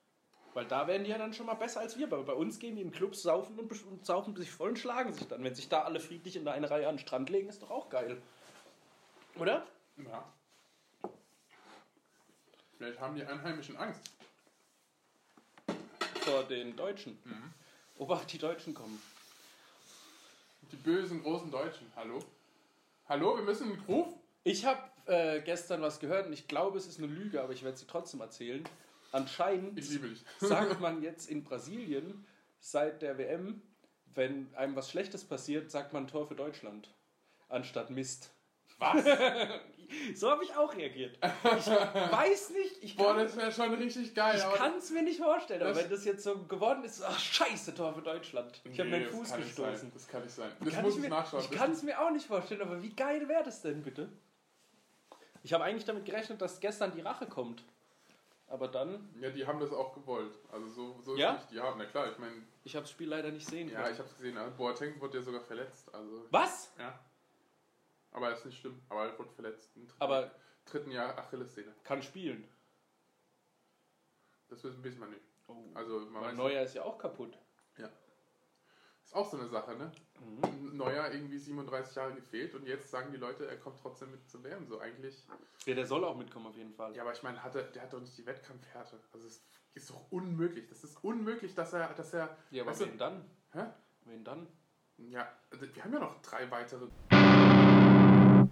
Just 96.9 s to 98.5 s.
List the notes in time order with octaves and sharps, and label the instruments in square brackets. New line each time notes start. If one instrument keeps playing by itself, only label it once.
[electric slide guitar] C3 F#3 G3 D4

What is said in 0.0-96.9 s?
Weil da werden die ja dann schon mal besser als wir. Aber bei uns gehen die in Clubs saufen und, und saufen sich voll und schlagen sich dann. Wenn sich da alle friedlich in eine Reihe an den Strand legen, ist doch auch geil. Oder? Ja. Vielleicht haben die Einheimischen Angst. Vor den Deutschen. Mhm. Obacht, die Deutschen kommen. Die bösen großen Deutschen. Hallo? Hallo, wir müssen einen Ruf? Ich habe äh, gestern was gehört und ich glaube, es ist eine Lüge, aber ich werde sie trotzdem erzählen. Anscheinend sagt man jetzt in Brasilien seit der WM, wenn einem was Schlechtes passiert, sagt man Tor für Deutschland. Anstatt Mist. Was? So habe ich auch reagiert. Ich weiß nicht, ich Boah, kann das wäre schon richtig geil. aber- kann es mir nicht vorstellen, aber wenn das jetzt so geworden ist, ach scheiße, Tor für Deutschland. Ich habe Nee, meinen das Fuß gestoßen. Das kann nicht sein. Das Kann muss ich ich mir, nachschauen. Ich kann es mir auch nicht vorstellen, aber wie geil wäre das denn bitte? Ich habe eigentlich damit gerechnet, dass gestern die Rache kommt. Aber dann, Ja, die haben das auch gewollt. Also so, so Ja? ist nicht. Ja, na klar, ich meine, ich habe das Spiel leider nicht sehen ja, können. ich habe es gesehen. Also Boateng wurde ja sogar verletzt. Also, Was? ja. Aber ist nicht schlimm. Aber er wurde verletzt. Im dritten, Aber- dritten Jahr Achillessehne. Kann spielen. Das wissen wissen wir nicht. Oh. Also man Neuer ist ja auch kaputt. Ja. Ist auch so eine Sache, ne? Mhm. Neuer irgendwie 37 Jahre gefehlt und jetzt sagen die Leute, er kommt trotzdem mit zu WM. So eigentlich. Ja, der soll auch mitkommen auf jeden Fall. Ja, aber ich meine, hat er, der hat doch nicht die Wettkampfhärte. Also es ist doch unmöglich. Das ist unmöglich, dass er, dass er. Ja, aber weißt du- wen dann? Hä? Wen dann? Ja, wir haben ja noch drei weitere.